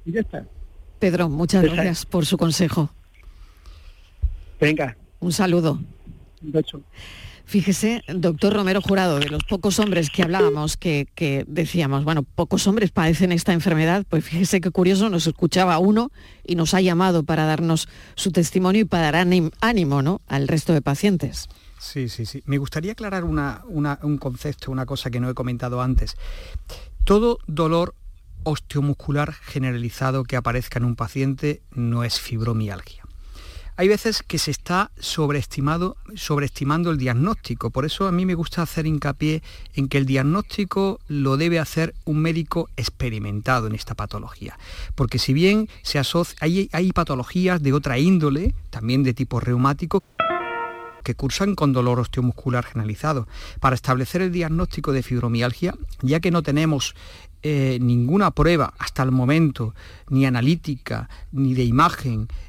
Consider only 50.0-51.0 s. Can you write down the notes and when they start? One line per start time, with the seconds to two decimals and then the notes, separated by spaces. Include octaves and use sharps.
50.20 E5
50.30 F4
50.40 A#4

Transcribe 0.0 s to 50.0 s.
Y ya está. Pedro, muchas gracias por su consejo. Venga. Un saludo. Un beso. Fíjese, doctor Romero Jurado, de los pocos hombres que hablábamos, que, decíamos, bueno, pocos hombres padecen esta enfermedad, pues fíjese qué curioso, nos escuchaba uno y nos ha llamado para darnos su testimonio y para dar ánimo ¿no? al resto de pacientes. Sí, sí, sí. Me gustaría aclarar un concepto, una cosa que no he comentado antes. Todo dolor osteomuscular generalizado que aparezca en un paciente no es fibromialgia. Hay veces que se está sobreestimando el diagnóstico, por eso a mí me gusta hacer hincapié en que el diagnóstico lo debe hacer un médico experimentado en esta patología, porque si bien se asocia, hay, hay patologías de otra índole, también de tipo reumático,